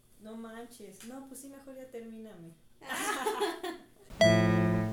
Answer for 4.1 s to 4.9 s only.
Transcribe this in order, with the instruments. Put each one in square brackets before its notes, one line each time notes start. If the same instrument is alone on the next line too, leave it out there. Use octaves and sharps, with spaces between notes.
[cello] A2 [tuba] F3 [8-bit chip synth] E5